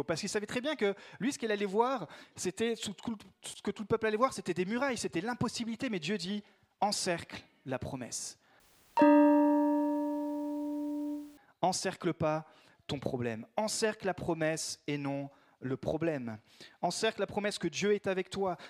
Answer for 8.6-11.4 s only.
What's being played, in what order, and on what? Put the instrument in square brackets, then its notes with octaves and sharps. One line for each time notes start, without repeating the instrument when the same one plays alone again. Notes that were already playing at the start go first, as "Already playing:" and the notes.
[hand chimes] D4 D5 A#5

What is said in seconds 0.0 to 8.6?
Parce qu'il savait très bien que lui, ce qu'il allait voir, c'était, ce que tout le peuple allait voir, c'était des murailles, c'était l'impossibilité. Mais Dieu dit, encercle la promesse.